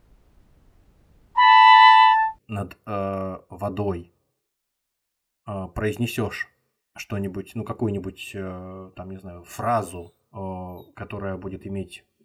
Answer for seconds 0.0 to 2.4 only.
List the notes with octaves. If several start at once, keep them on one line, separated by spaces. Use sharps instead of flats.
A5 B5